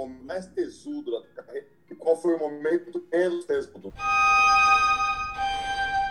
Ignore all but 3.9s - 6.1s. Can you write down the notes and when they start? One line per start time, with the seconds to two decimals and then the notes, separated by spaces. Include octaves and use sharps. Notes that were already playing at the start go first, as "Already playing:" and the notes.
4.02 G5 D#6
5.38 G5